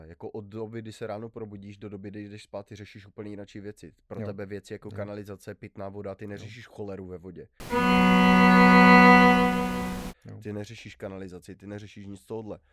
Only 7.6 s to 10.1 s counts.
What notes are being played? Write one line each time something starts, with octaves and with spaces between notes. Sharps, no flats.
F#3 B3